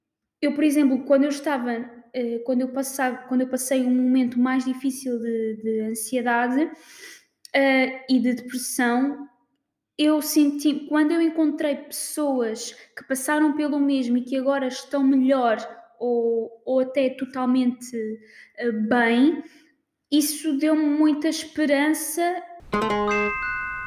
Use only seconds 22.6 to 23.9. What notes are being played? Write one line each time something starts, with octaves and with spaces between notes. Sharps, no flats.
G#3 C6
A3
G#3
D#6 G6 C7 E7
F#6